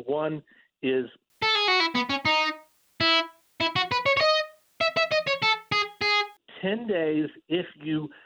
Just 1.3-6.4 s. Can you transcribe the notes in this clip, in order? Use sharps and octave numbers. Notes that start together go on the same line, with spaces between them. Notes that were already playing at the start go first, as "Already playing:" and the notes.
A4
G#4
F#4
E4
B3
C#4
D#4
E4
E4
F#4
B4
C#5
C#5
D#5
E5
E5
D#5
C#5
A4
G#4
G#4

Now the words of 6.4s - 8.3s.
10 days if you